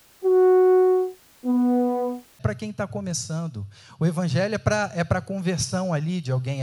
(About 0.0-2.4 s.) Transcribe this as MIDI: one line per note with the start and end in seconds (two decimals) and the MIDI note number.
0.24 1.05 66
1.45 2.13 59